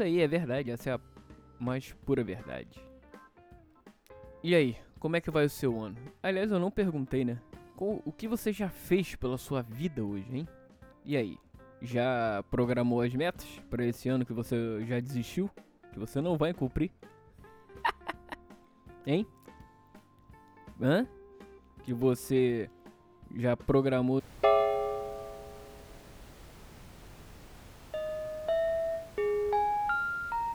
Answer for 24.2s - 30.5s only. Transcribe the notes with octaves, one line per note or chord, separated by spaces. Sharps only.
G#4 C#5 E5 G5 D6
D#5
E5
G#4
G#5
F6
A#5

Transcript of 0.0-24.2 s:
aí, é verdade. Essa é a mais pura verdade. E aí, como é que vai o seu ano? Aliás, eu não perguntei, né? O que você já fez pela sua vida hoje, hein? E aí, já programou as metas para esse ano que você já desistiu? Que você não vai cumprir? hein? Hã? Que você já programou